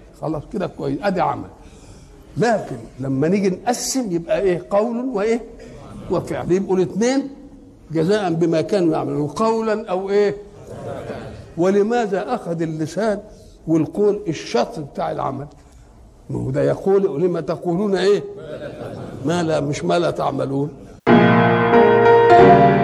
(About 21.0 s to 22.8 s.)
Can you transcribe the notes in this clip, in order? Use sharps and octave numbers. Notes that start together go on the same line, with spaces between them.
C2 A#2 F3 G#3 G#4
A#2 G#3 A#4
A#4
F4
D#2 C#3 G3 A#3 G4